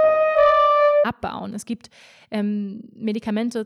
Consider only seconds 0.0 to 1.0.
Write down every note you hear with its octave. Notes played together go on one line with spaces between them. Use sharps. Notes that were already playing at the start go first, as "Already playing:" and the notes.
Already playing: D#5
D5